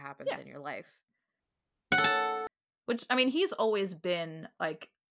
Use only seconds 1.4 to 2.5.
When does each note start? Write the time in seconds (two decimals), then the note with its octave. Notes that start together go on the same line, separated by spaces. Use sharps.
1.92 F#5
1.98 A4
2.04 A5